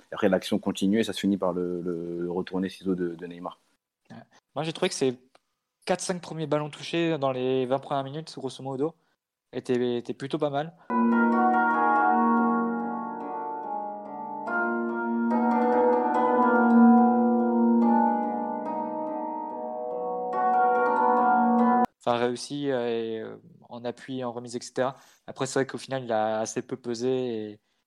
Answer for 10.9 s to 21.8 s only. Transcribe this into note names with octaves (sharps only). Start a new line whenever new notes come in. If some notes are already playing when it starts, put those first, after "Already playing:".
Already playing: A#2 F#3 B4
D#3 A#4
F#4
D#3 A#4
G#4 A#4
A#3 F#4
F#2
D3
D3
G#3
D3
A#3 F4
A#3
B2 D#4
D4
D4
B2 D#4
D4
A#2 B3
A#3
A#2
B3
A#2
A#3
G#3 D4
D3
D3 D#4
D3
B2
F#3
B2 F#4
A#4
B2 A#4
D4
B3
F#3 A#3
A#2 B3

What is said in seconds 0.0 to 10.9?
Après, l'action continue et ça se finit par le, le, retourné ciseau de, de Neymar. Moi, j'ai trouvé que ces 4-5 premiers ballons touchés dans les 20 premières minutes, grosso modo, étaient plutôt pas mal.